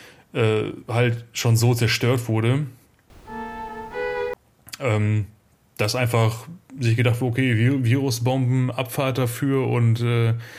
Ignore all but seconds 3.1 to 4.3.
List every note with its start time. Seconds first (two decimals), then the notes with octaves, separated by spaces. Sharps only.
3.28 A#3 A4
3.92 G#4 B4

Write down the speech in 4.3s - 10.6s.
ähm, dass einfach sich gedacht okay, Vi- Virusbomben, Abfahrt dafür und äh,